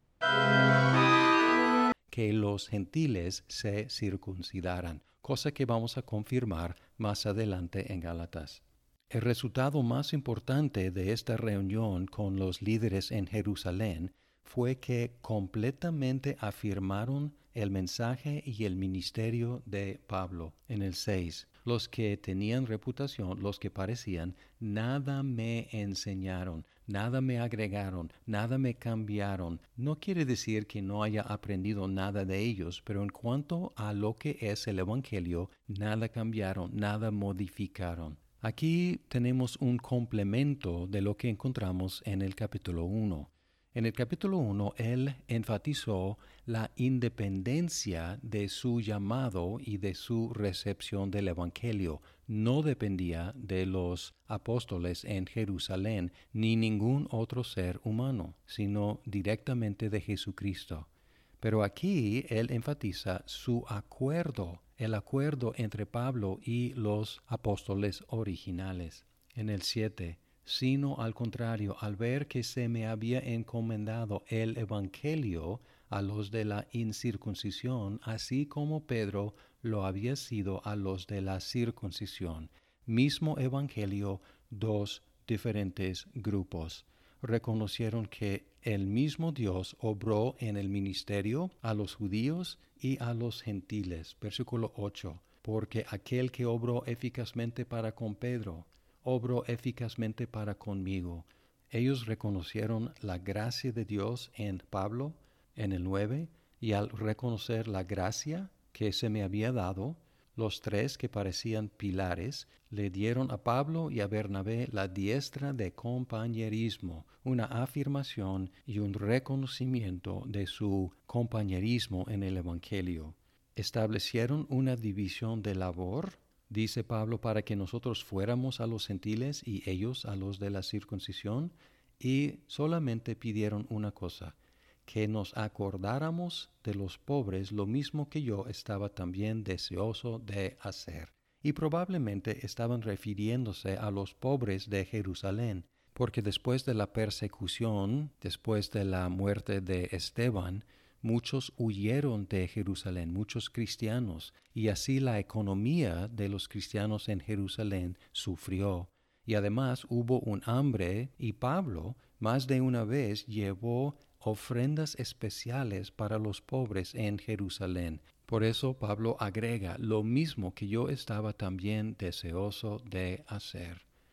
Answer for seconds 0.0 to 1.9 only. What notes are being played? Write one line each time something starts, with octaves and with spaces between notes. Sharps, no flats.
C3 G#3 B4 E5 F5 G6
C3 B5 C#6
E4 G4 D#5 A5 C6 D#6 F#6
B3 A4 E5 F#6